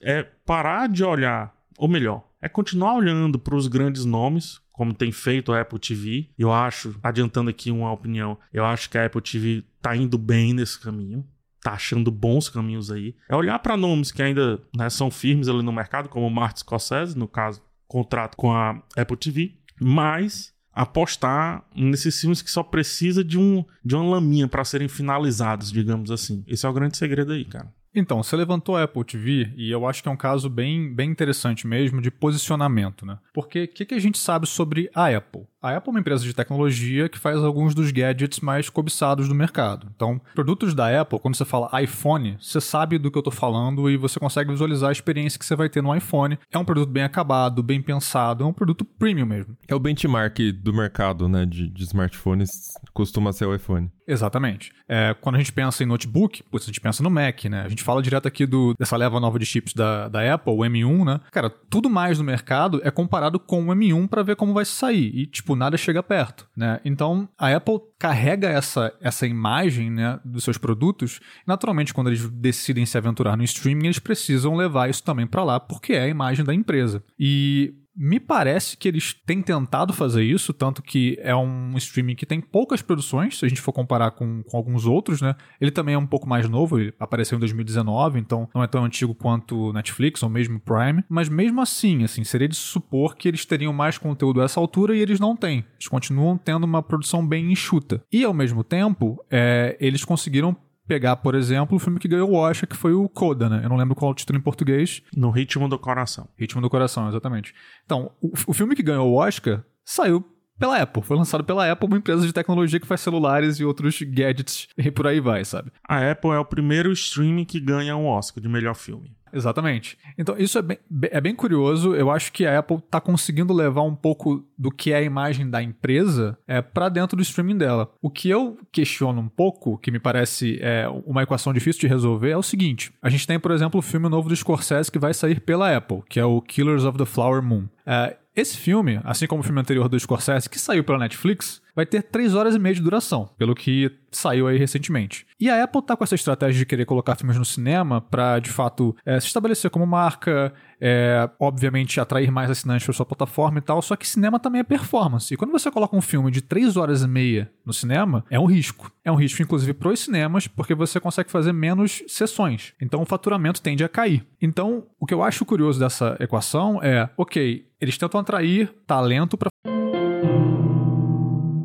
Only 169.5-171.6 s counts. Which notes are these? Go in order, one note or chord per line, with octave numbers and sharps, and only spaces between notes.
A3 C5
F4 C5
B2 D#3 E3